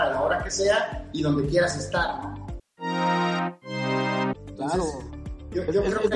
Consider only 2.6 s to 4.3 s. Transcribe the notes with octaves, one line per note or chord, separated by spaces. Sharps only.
F3 C4 D#4 A#4 A#5
C3 G3 D#4 C5 C6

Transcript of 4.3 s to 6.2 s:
Entonces, claro. Yo, yo es, creo es que...